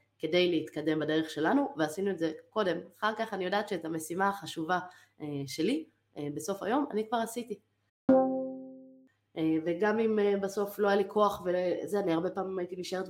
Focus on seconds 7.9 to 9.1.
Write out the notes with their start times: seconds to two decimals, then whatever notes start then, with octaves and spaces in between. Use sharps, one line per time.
8.09 C4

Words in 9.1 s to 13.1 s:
אה, וגם אם אה, בסוף לא היה לי כוח וזה, אני הרבה פעמים הייתי נשארת